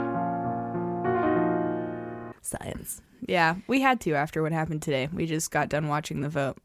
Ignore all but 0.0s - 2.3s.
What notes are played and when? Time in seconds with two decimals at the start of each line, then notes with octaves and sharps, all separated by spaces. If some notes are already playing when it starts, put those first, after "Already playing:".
Already playing: A#2 C#4 F4
0.14 F3
0.44 A#2
0.74 F3
1.04 A#2 F#4
1.15 F4
1.23 D#4 F#4
1.35 F3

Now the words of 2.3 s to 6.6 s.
Science. Yeah, we had to after what happened today. We just got done watching the vote.